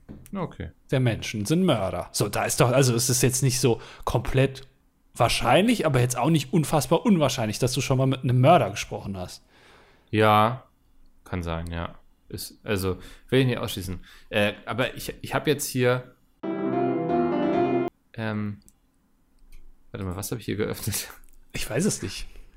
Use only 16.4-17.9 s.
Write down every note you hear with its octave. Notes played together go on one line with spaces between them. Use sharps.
G3 E4
E4
C3
F4
E3
E2 F4
G3 D4
E4
C3 F4
F4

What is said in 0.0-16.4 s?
Okay. der Menschen sind Mörder. So, da ist doch, also es ist jetzt nicht so komplett wahrscheinlich, aber jetzt auch nicht unfassbar unwahrscheinlich, dass du schon mal mit einem Mörder gesprochen hast. Ja, kann sein, ja. Ist, also, will ich nicht ausschließen. Äh, aber ich, ich habe jetzt hier,